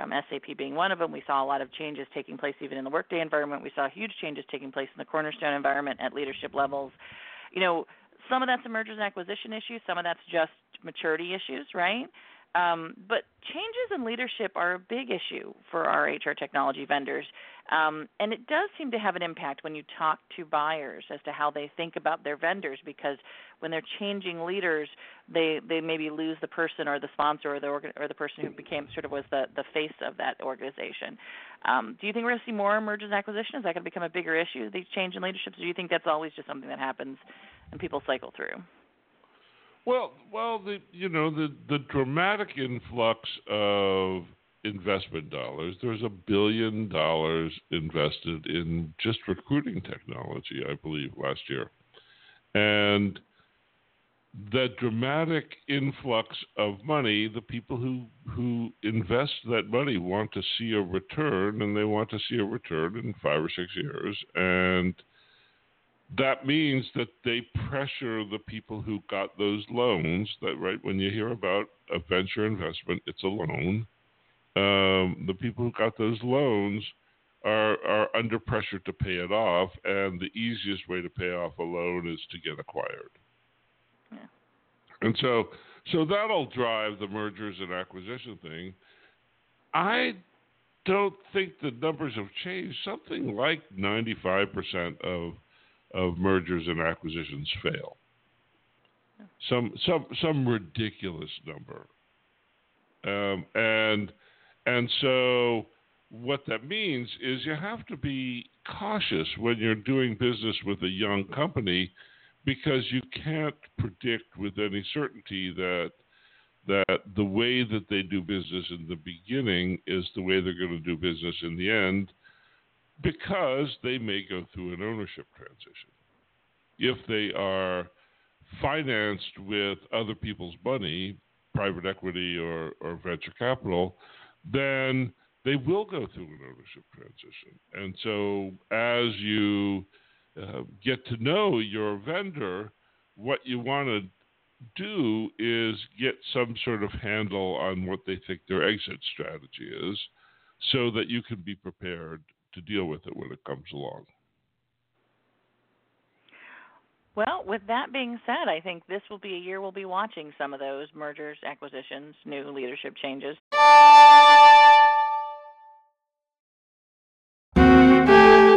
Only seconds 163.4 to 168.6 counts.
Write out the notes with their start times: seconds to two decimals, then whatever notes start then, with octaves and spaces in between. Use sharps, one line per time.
163.55 D5 A5
167.56 D#2 C4 F#4
168.09 A3 G4 G#5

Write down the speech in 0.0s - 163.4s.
Um, SAP being one of them, we saw a lot of changes taking place even in the Workday environment. We saw huge changes taking place in the Cornerstone environment at leadership levels. You know, some of that's a mergers and acquisition issue, some of that's just maturity issues, right? Um, but changes in leadership are a big issue for our HR technology vendors. Um, and it does seem to have an impact when you talk to buyers as to how they think about their vendors because when they're changing leaders, they, they maybe lose the person or the sponsor or the, or the person who became sort of was the, the face of that organization. Um, do you think we're going to see more mergers and acquisitions? Is that going to become a bigger issue, these change in leaderships, or do you think that's always just something that happens and people cycle through? Well, well, the you know the the dramatic influx of investment dollars. There's a billion dollars invested in just recruiting technology, I believe, last year, and that dramatic influx of money, the people who who invest that money want to see a return, and they want to see a return in five or six years, and that means that they pressure the people who got those loans. That right when you hear about a venture investment, it's a loan. Um, the people who got those loans are are under pressure to pay it off, and the easiest way to pay off a loan is to get acquired. Yeah. And so, so that'll drive the mergers and acquisition thing. I don't think the numbers have changed. Something like 95% of of mergers and acquisitions fail. Some some some ridiculous number, um, and and so what that means is you have to be cautious when you're doing business with a young company because you can't predict with any certainty that that the way that they do business in the beginning is the way they're going to do business in the end because they may go through an ownership transition. If they are financed with other people's money, private equity or, or venture capital, then they will go through an ownership transition. And so as you uh, get to know your vendor, what you want to do is get some sort of handle on what they think their exit strategy is so that you can be prepared to deal with it when it comes along. Well, with that being said, I think this will be a year we'll be watching some of those mergers, acquisitions, new leadership changes.